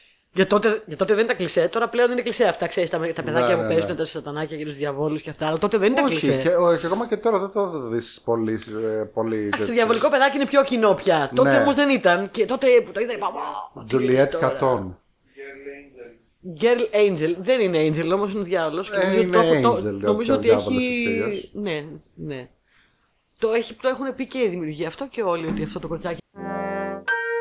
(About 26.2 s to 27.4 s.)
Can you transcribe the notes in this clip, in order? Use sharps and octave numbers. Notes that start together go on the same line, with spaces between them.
F2 G3
A#4 G6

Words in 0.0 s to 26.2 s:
Για τότε, για τότε δεν ήταν κλεισέ, τώρα πλέον είναι κλεισέ αυτά. Ξέρεις, τα, τα παιδάκια Ναι, που ναι, παίζουν ναι. τα σατανάκια και τους διαβόλους και αυτά. Αλλά τότε δεν ήταν Όχι, κλεισέ. και, ο- και ακόμα και τώρα δεν θα δεις πολύ. ε, πολύ Εντάξει, το τέτοιο. διαβολικό παιδάκι είναι πιο κοινό πια. Τότε Ναι. όμως δεν ήταν. Και τότε που το είδα, είπα. «Wow, τι Τζουλιέτ λες τώρα». Κατών. Girl Angel. Girl Angel. Δεν είναι Angel, όμως είναι διάολος. Ε, είναι Angel, νομίζω ο ότι διάβολος έχει. έτσι κι αλλιώς. Ναι, ναι. Το, έχει, το έχουν πει και οι δημιουργοί αυτό και όλοι ότι αυτό το κοριτσάκι